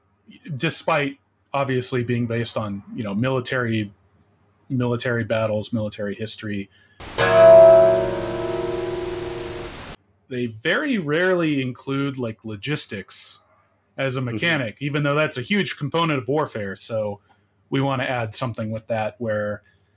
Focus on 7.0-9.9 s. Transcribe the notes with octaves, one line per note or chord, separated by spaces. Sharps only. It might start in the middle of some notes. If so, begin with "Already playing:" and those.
A#2 D#3 F#3 E4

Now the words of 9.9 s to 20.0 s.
they very rarely include like logistics as a mm-hmm. mechanic, mm-hmm. even though that's a huge component of warfare. So we want to add something with that where